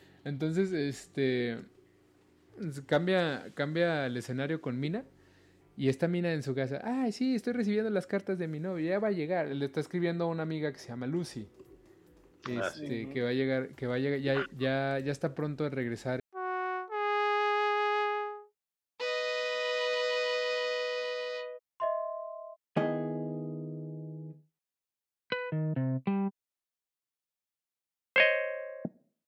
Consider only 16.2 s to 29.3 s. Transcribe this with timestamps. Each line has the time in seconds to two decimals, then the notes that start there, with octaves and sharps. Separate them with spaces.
16.35 F#4
16.91 G#4
19.00 B4 D#5
21.80 D#5 E5 C6
22.76 D#3 B3 E4 G#4 D#5
25.32 B4
25.52 D#3
25.76 C3
26.07 G3
28.16 C5 C#5 D#5